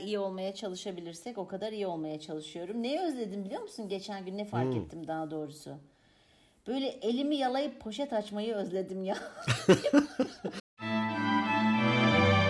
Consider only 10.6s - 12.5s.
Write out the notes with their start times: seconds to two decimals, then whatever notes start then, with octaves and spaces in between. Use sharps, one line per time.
10.79 A2 A3 E4 E5 A5
11.11 A2 G3 D4 G5 B5
11.44 A2 A3 E4 E5 A5
11.77 B2 A3 E4 D5 G5
12.10 G2 E3 G3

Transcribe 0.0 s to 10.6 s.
iyi olmaya çalışabilirsek o kadar iyi olmaya çalışıyorum. Neyi özledim biliyor musun? Geçen gün ne fark ettim daha doğrusu. Böyle elimi yalayıp poşet açmayı özledim ya.